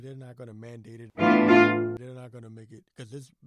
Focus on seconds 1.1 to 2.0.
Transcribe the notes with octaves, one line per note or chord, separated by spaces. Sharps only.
A2 E3 B3 D4 F4
F4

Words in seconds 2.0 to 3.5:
They're not going to make it," because this